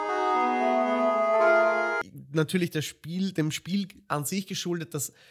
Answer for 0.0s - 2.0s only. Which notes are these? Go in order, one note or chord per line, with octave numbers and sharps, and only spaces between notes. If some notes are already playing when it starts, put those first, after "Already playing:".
Already playing: D#4 G#4
F#4
B3
A3
A3
A3
A4
F4 G#4 A#4
F4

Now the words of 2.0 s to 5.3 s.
natürlich das Spiel, dem Spiel an sich geschuldet, das